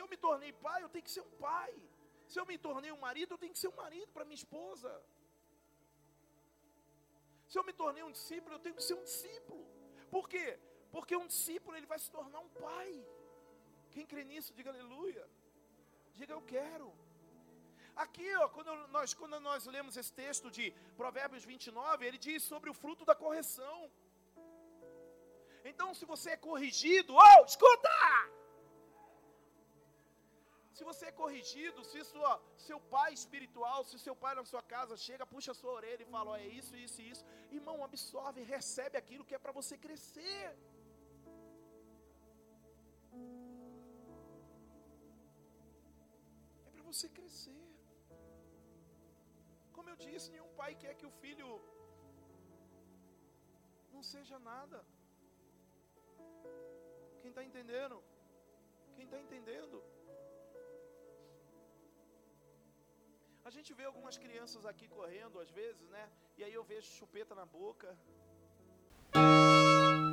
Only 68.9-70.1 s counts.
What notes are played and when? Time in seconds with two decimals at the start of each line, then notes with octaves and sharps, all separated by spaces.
69.15 D#3 C#5 G#5 E6